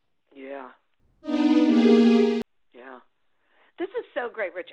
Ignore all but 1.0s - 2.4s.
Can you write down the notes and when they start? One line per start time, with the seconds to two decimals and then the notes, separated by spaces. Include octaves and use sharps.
1.22 B3 D4 D#4
1.65 A#3 G4 G#4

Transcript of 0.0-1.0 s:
Yeah,